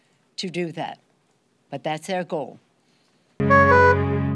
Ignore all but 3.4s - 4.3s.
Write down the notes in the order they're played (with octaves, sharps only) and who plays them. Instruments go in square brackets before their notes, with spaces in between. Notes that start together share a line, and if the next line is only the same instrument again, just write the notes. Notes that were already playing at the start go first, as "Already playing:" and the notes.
Already playing: [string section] F#2 C#3 G#3
[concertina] C#5
B4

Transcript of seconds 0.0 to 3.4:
to do that. But that's their goal.